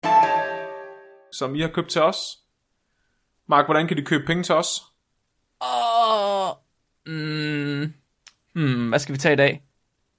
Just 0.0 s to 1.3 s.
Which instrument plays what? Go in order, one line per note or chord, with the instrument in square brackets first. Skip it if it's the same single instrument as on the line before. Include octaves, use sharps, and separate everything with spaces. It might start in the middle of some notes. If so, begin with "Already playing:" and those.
[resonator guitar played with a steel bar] G2 E3 E4 A4 E5 A5
G4 C#5 D#5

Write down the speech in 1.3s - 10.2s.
som I har købt til os. Mark, hvordan kan de købe penge til os? Åh, mm, hmm, hvad skal vi tage i dag?